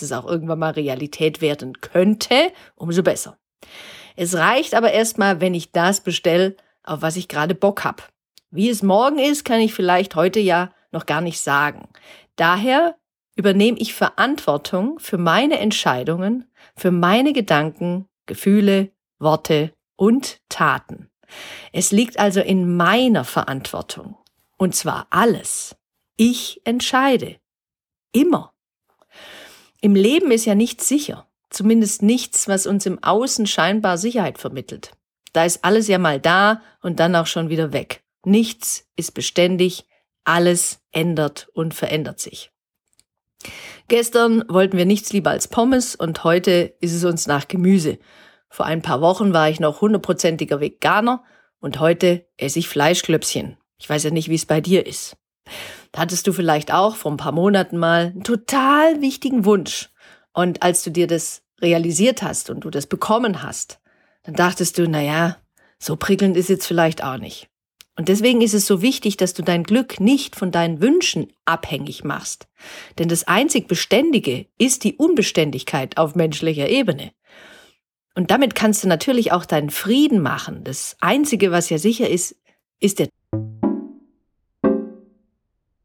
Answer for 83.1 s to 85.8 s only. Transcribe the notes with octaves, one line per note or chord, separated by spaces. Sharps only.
A2
G#3 A#3 C#4 D4 E4 F#4
G3 A3 C#4 F#4 G4 C5